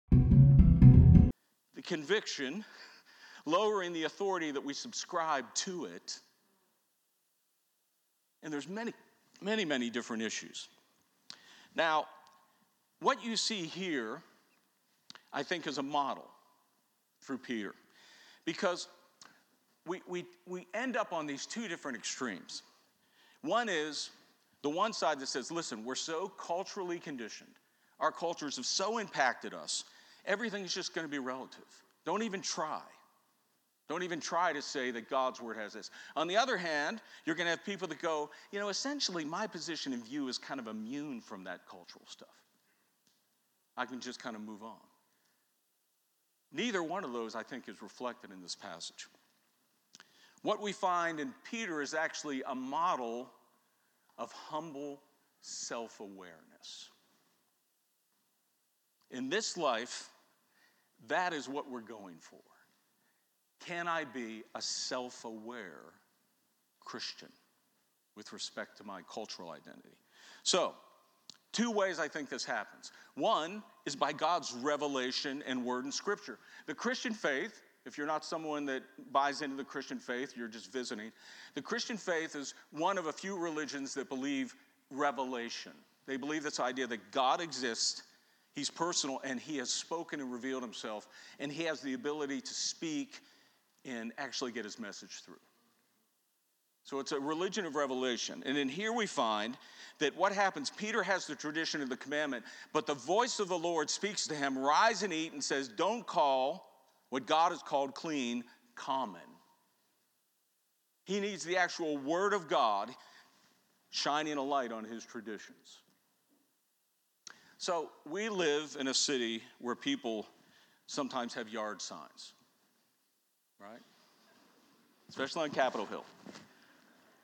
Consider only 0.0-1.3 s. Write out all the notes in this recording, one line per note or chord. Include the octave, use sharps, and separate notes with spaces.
B2
C#3
E3
B2
E2
D2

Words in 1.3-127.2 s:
the conviction, lowering the authority that we subscribe to it. And there's many, many, many different issues. Now, what you see here, I think, is a model through Peter. Because we, we, we end up on these two different extremes. One is the one side that says, listen, we're so culturally conditioned, our cultures have so impacted us, everything is just going to be relative. Don't even try. Don't even try to say that God's word has this. On the other hand, you're going to have people that go, you know, essentially my position and view is kind of immune from that cultural stuff. I can just kind of move on. Neither one of those, I think, is reflected in this passage. What we find in Peter is actually a model of humble self awareness. In this life, that is what we're going for. Can I be a self aware Christian with respect to my cultural identity? So, Two ways I think this happens. One is by God's revelation and word in Scripture. The Christian faith, if you're not someone that buys into the Christian faith, you're just visiting. The Christian faith is one of a few religions that believe revelation. They believe this idea that God exists, He's personal, and He has spoken and revealed Himself, and He has the ability to speak and actually get His message through. So it's a religion of revelation. And in here we find that what happens, Peter has the tradition of the commandment, but the voice of the Lord speaks to him, rise and eat, and says, Don't call what God has called clean common. He needs the actual word of God shining a light on his traditions. So we live in a city where people sometimes have yard signs, right? Especially on Capitol Hill